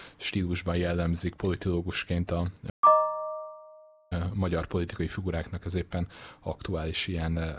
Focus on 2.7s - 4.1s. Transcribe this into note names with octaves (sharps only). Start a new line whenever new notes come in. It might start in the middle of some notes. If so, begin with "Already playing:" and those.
D#5 A#5 D6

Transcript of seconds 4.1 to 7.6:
magyar politikai figuráknak az éppen aktuális ilyen,